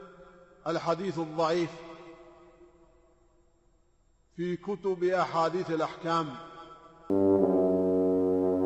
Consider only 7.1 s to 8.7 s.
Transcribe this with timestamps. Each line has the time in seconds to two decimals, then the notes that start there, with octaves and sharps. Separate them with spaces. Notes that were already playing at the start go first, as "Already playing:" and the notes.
Already playing: G2
7.39 F#2